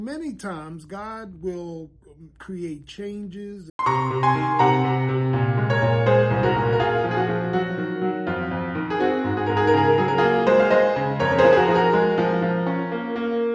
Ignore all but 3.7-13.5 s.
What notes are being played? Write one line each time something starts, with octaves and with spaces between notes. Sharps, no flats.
C6
C3 A#5 C#6
C3
G#5 C6
D#3
C3 F#5 A#5
C3
C3
A#2
G#3
A#4 C#5
A#2
G#3 G#4 C5
C2
F#4 A#4
A#2
A#4
A#2 F4 G#4
F3
G#4
F#4
F3
F#3 F#4
D#3
F#3
F2 F4
F2
D#3
G#4
C4 F#4
G#2
G#4
G#2 A#4
G#4
A#4
C#3 G#4
A#4
F#3 G#4
A#4
A#3 F4 G#4
G#3 G#4 C5
F5
G#3 C5 D#5
C#3
F2 A#4 C#5
A#4
G#4 C5
F3
G#4
F#4 A#4
F3 G#4
F#4 A#4
G#3
F3
F3
C#4
A#3
A#3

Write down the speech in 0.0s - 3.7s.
many times God will create changes